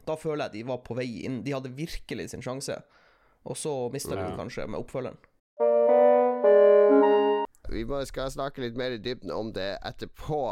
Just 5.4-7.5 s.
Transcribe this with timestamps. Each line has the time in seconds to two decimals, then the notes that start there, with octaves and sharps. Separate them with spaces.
5.60 A#3 D5
5.89 B3
6.44 G#3 D5
6.90 C#4
7.02 A#5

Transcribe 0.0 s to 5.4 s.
Da føler jeg de var på vei inn. De hadde virkelig sin sjanse, og så mista de Ja. det kanskje med oppfølgeren.